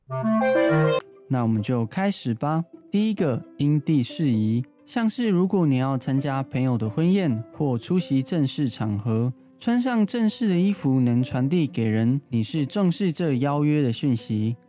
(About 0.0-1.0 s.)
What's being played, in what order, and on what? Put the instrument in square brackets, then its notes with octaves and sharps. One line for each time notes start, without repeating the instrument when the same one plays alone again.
[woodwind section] C3
A3
[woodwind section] C5 [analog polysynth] G5
[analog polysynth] E4 D5
[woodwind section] D#3 A#4
[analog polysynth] C5 C6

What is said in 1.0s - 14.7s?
那我们就开始吧。第一个，因地适宜，像是如果你要参加朋友的婚宴或出席正式场合。穿上正式的衣服，能传递给人你是重视这邀约的讯息。